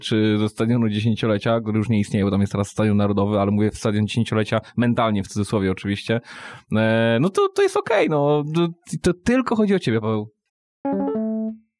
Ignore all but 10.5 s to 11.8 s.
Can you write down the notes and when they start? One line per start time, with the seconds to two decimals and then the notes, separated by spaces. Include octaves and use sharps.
10.85 C#4
10.92 G3
11.00 C#4
11.07 A4
11.15 A3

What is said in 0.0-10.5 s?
czy ze Stadionu Dziesięciolecia, który już nie istnieje, bo tam jest teraz Stadion Narodowy, ale mówię w Stadion Dziesięciolecia, mentalnie w cudzysłowie oczywiście, e, no to, to jest okej, no. To, to tylko chodzi o ciebie, Paweł.